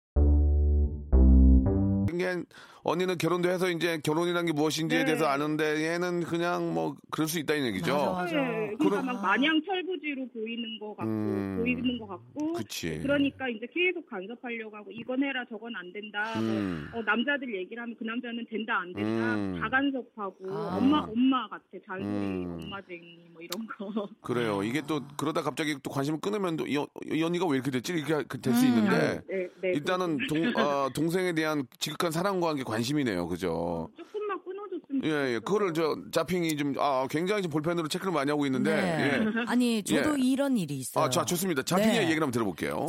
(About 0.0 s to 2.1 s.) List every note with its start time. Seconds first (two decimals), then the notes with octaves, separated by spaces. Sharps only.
0.16 D2
1.13 C2
1.66 G2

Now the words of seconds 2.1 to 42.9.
이게, 언니는 결혼도 해서 이제 결혼이란 게 무엇인지에 네. 대해서 아는데 얘는 그냥 뭐, 그럴 수 있다는 얘기죠. 맞아, 맞아. 네, 그러니까 막 마냥 철부지로 보이는 것 같고 음. 보이는 것 같고 그치. 그러니까 이제 계속 간섭하려고 하고 이건 해라 저건 안 된다 음. 뭐, 어, 남자들 얘기를 하면 그 남자는 된다 안 된다 음. 다 간섭하고 아. 엄마 엄마 같아 잔소리 음. 엄마쟁이 뭐 이런 거 그래요. 이게 또, 그러다 갑자기 또 관심을 끊으면 또, 이, 어- 이 언니가 왜 이렇게 됐지? 이렇게 될 수 있는데, 네, 네. 일단은 동, 아, 동생에 대한 지극한 사랑과 함께 관심이네요. 그죠? 조금만 끊어줬으면 예, 예. 그거를 저, 자핑이 좀, 아, 굉장히 좀 볼펜으로 체크를 많이 하고 있는데, 네. 예. 아니 저도 예. 이런 일이 있어요. 아, 자, 좋습니다. 자핑의 네. 얘기를 한번 들어볼게요.